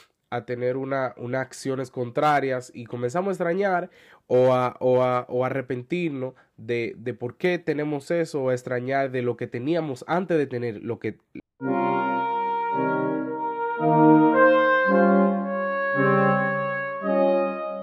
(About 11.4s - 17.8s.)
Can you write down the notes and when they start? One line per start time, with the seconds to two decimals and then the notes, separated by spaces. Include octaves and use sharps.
11.62 C3 G3 C#4 F4 A#4
12.71 C3 D#3 G3 C#4
13.24 A#4
13.79 D#3 A#3 D#4
14.32 C5
14.87 G3 C#4 F4
15.41 C#5
15.95 C#3 G3 C4
17.02 G3 C#4 F4 D#5